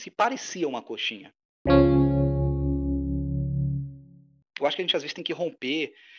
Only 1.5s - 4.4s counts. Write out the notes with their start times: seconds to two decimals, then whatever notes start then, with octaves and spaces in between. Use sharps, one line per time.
1.65 C#2 C#3 F3 C#4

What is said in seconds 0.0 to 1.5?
Se parecia uma coxinha.